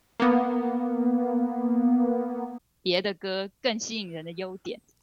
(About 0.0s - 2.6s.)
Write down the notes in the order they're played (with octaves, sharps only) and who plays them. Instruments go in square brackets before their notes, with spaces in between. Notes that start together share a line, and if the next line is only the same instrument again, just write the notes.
[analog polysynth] A#3 B3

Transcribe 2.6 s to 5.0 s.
别的歌更吸引人的优点。